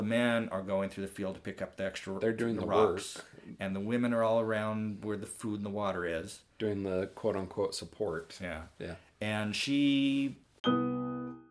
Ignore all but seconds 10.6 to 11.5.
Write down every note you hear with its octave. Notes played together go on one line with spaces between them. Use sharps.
C2 B3 D#6 F#6 G7